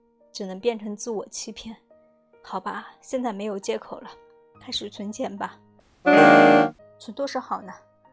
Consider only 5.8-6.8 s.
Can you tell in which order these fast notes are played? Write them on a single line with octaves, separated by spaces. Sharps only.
F#3 D4 G#3 D#3 A#3